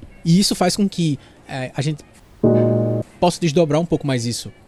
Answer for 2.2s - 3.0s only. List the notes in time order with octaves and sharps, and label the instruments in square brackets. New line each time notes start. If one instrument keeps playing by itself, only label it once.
[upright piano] A#2 G#3 D#4 F#4